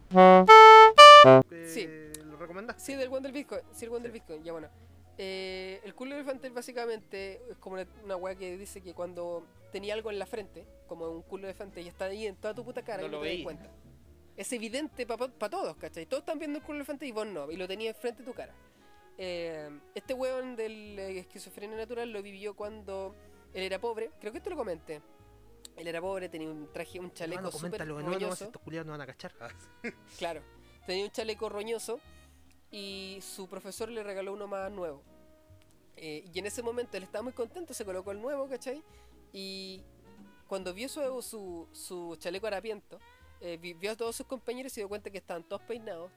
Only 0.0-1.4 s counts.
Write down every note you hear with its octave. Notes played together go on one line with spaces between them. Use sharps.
F#3
A4
D5
C3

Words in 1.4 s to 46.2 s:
Que Sí. Lo recomendaste. Sí, del One del Bitcoin. Sí, el One del Sí. Bitcoin, ya bueno. Eh, el culo del elefante básicamente es como una, weá que dice que cuando tenía algo en la frente, como un culo de elefante, y está ahí en toda tu puta cara No y no lo te das cuenta. Es evidente para todos, ¿cachai? Todos están viendo el culo del elefante y vos no, y lo tenías enfrente de tu cara. Eh, este weón del eh, esquizofrenia natural lo vivió cuando él era pobre, creo que esto lo comenté. Él era pobre, tenía un traje, un chaleco súper no, roñoso. estos culiados no van a cachar. Claro, tenía un chaleco roñoso y su profesor le regaló uno más nuevo. Eh, y en ese momento él estaba muy contento, se colocó el nuevo, ¿cachai? Y cuando vio su, su, su chaleco harapiento, eh, vi- vio a todos sus compañeros y se dio cuenta que estaban todos peinados,